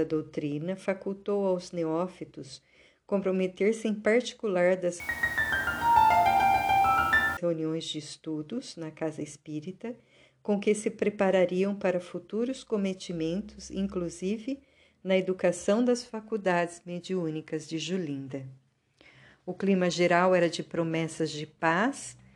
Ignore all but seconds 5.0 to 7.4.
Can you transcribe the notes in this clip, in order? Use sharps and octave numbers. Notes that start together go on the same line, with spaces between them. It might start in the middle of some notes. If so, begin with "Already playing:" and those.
Already playing: C#7
A#6
A#6
A6
G6
F6
A#5
A5
F5
G5
G5
G5
G5
E6
F6
A6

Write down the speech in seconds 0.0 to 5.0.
doutrina facultou aos neófitos comprometer-se em particular das